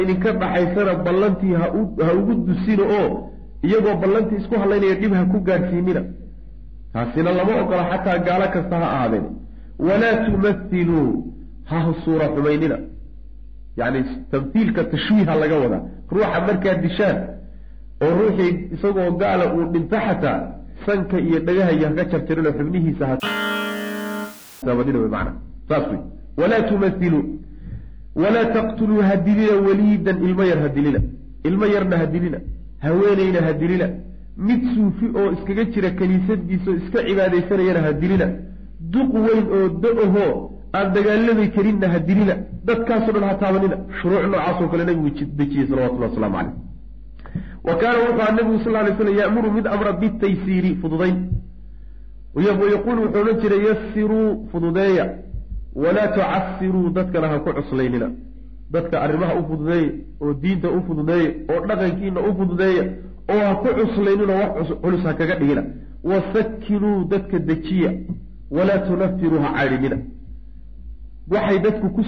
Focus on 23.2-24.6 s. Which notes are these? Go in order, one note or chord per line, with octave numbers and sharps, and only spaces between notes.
G#3 A#3 D4